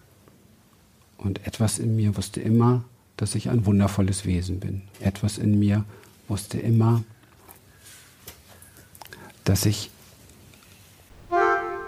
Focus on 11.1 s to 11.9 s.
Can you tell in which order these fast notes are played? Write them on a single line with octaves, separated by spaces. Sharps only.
F4 G4 A4